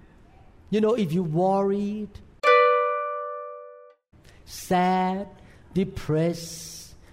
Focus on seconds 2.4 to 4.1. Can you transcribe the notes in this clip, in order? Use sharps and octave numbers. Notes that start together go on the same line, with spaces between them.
B4 D5